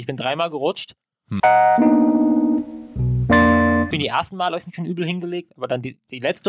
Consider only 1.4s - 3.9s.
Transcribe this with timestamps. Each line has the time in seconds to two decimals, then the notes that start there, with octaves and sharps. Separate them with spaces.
1.43 D#5 F#5 A#5
1.78 A#3 B3 D4 D#4
2.96 B1 B2
3.29 F2 A#3 D4 D5 C6 A6